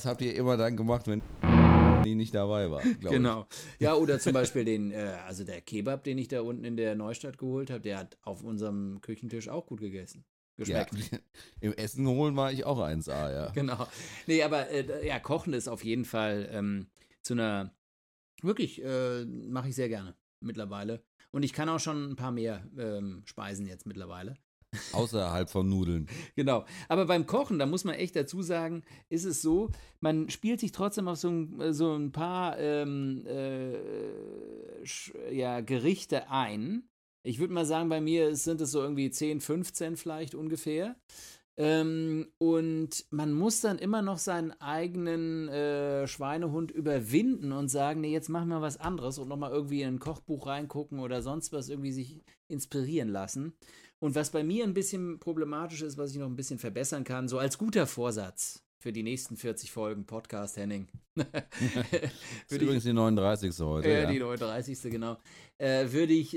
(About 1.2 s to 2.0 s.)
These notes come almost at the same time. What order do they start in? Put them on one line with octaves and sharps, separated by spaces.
E2 A#2 E3